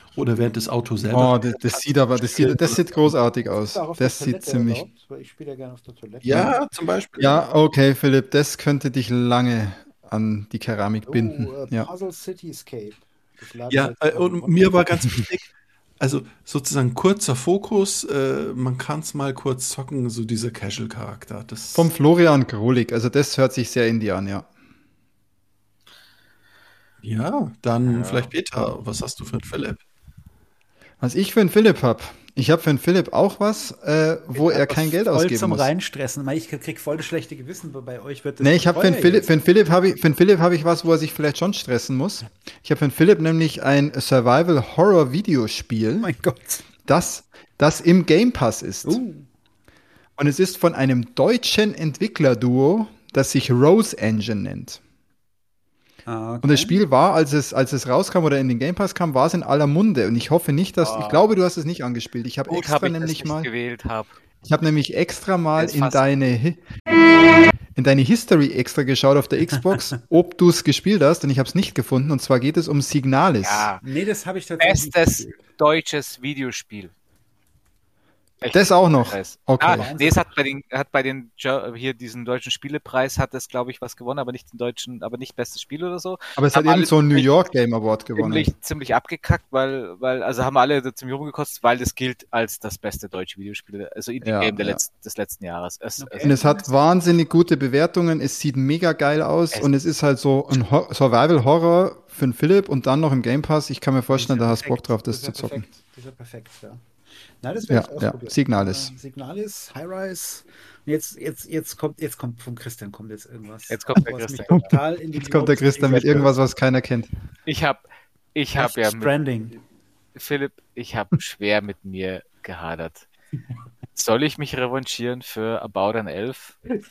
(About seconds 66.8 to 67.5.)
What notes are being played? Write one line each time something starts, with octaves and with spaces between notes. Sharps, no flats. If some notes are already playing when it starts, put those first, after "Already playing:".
G#2 E3 G#3 E4